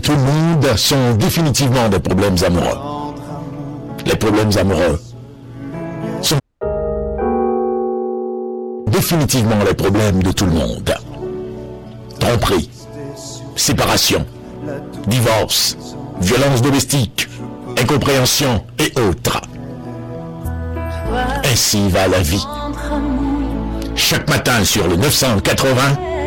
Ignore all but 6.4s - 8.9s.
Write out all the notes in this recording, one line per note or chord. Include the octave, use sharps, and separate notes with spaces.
G1 C#2 G4 G#4 A#4 D#5
A#3 F#4 G#4 A4 B4 G5